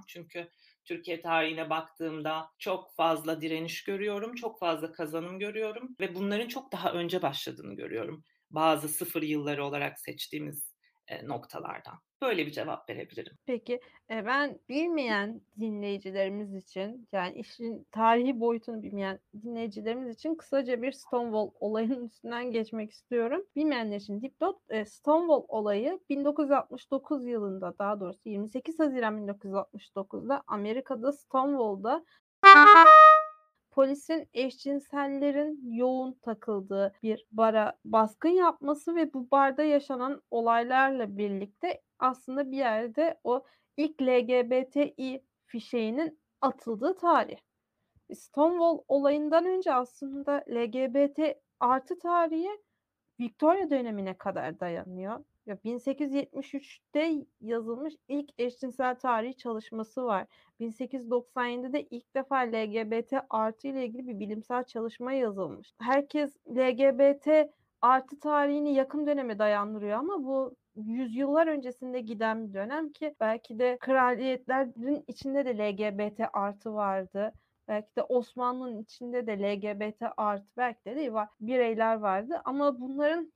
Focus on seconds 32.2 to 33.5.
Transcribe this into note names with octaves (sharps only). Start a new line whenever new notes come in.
G4
D4
G#4
E4
D#5